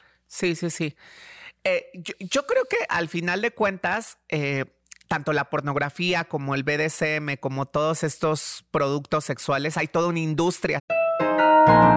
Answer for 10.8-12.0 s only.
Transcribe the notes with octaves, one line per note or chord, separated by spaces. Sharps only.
E5
D#4 G#4 C5
D#5 A#5 F6 F#6 B6
A#1 A#3 F#5 G#5 C6 A#6
A3 C4 D4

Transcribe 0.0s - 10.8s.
Sí, sí, sí. Eh, yo, creo que al final de cuentas, eh, tanto la pornografía como el BDSM, como todos estos productos sexuales, hay toda una industria